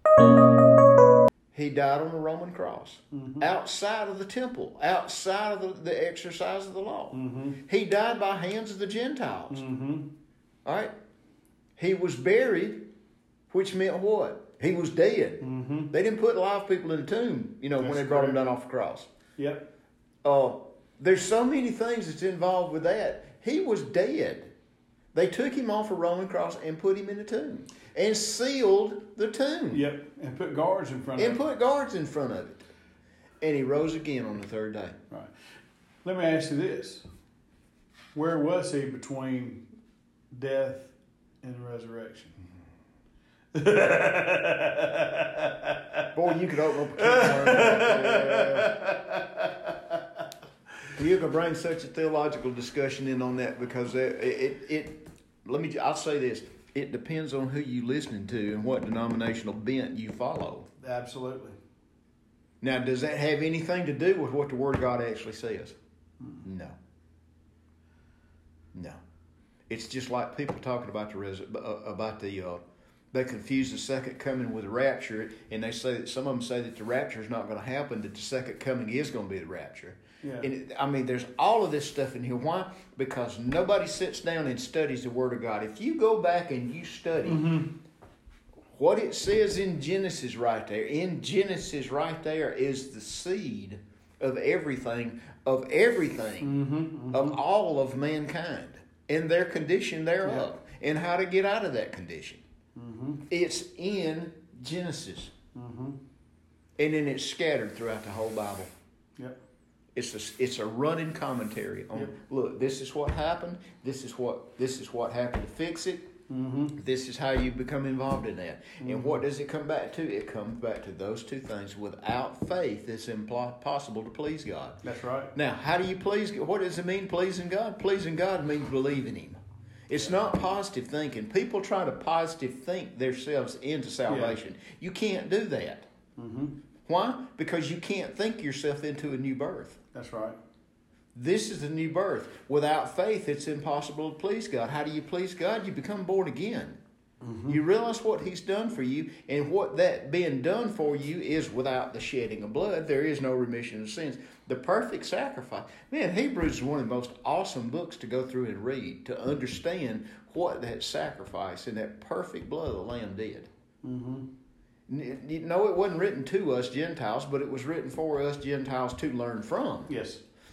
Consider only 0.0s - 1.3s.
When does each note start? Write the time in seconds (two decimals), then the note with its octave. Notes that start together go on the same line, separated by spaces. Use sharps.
0.05 D#5
0.18 B2 A#3 C#4 C#5
0.37 D#5
0.58 D#5
0.78 C#5
0.98 B4